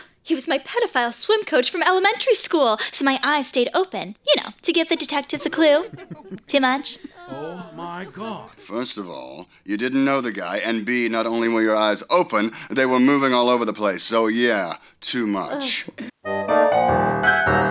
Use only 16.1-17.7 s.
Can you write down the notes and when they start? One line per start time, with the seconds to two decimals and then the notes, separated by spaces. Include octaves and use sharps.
16.25 G2 D#5
16.48 A3 A#3 D#4 D5
16.72 A#2 F3 F#5
16.88 D#1
17.23 E5 F#5 G#5 F#6 G6
17.46 D#1 F#3 A#5 E6